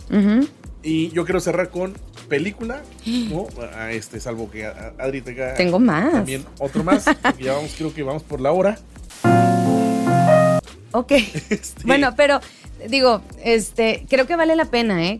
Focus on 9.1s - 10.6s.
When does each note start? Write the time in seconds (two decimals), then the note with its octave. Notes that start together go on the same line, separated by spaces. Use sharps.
9.24 A#2 F#3 C4 F4
9.65 A2 A3 C4
10.06 C3 F3 C4 F4
10.27 D#5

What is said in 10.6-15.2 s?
Ok. Este, Bueno, pero digo, este, creo que vale la pena, ¿eh?